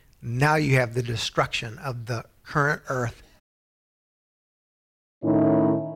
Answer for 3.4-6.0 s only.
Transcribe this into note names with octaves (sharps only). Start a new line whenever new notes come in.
A2 D#3 C#4 D#4 E4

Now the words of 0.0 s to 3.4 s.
Now you have the destruction of the current earth,